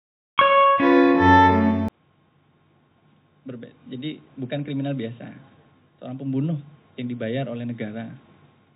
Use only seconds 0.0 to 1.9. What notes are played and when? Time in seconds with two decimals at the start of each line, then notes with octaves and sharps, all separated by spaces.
0.39 C#5 C#6
0.80 C#4 F4 B4
1.18 F#2 A4
1.53 A3